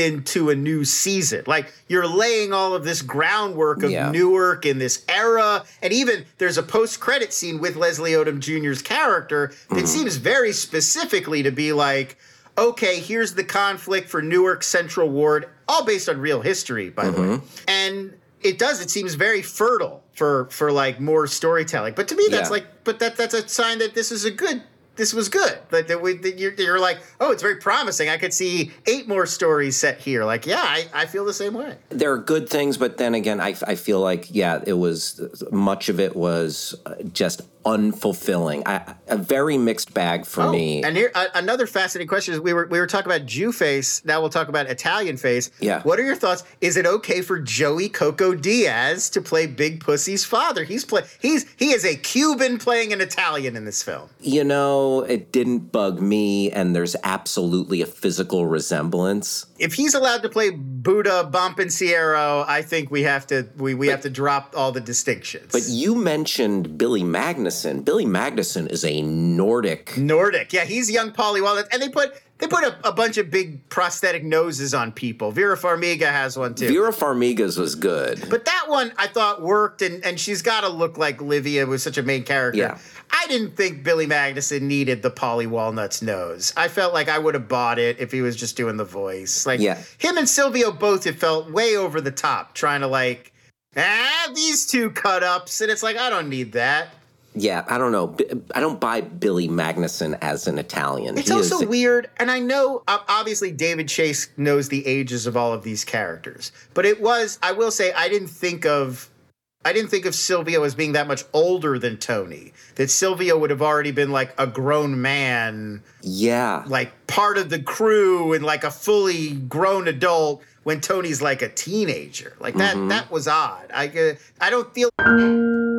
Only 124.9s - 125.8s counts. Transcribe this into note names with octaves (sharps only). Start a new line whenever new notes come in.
G6
A#3 F6